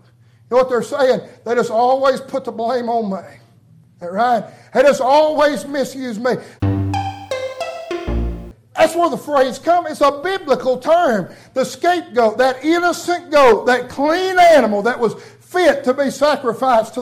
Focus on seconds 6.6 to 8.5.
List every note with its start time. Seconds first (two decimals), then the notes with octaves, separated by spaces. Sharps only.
6.62 G2
6.94 G5
7.31 C5
7.61 E5
7.91 F4
8.07 A#1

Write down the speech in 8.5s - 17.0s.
That's where the phrase comes. It's a biblical term. The scapegoat, that innocent goat, that clean animal that was fit to be sacrificed to